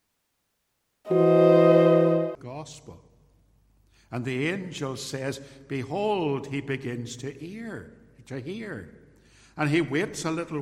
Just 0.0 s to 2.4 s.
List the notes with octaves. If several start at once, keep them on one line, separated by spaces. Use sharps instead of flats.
E3 F#4 C5 D#5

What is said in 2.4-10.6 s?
gospel. And the angel says, Behold, he begins to hear, to hear. And he waits a little